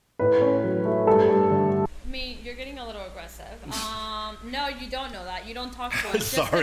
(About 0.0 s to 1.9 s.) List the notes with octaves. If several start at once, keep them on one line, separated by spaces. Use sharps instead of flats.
A2 B4
C#4
F#3
A3
G2 A4
G2
D3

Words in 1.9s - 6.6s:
mean, you're getting a little aggressive. Um, no, you don't know that. You don't talk to him Sorry.